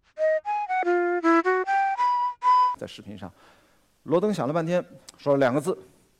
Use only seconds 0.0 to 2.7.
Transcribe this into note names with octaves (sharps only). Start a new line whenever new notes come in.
D#5
G#5
F#5
F4
E4
F#4
G5
B5
B5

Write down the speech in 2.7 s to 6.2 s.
在视频上，罗登想了半天，说了两个字：